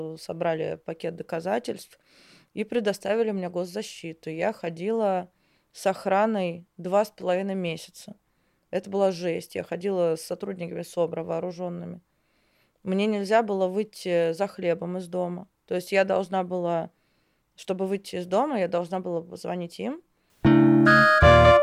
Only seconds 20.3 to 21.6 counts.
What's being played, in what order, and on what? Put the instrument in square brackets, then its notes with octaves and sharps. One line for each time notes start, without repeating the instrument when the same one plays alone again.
[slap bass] C#3 A3 [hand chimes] D4 E4
[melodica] D#5 [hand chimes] F6 F#6 G#6
[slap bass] D#2 A#2 [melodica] F4 [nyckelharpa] D5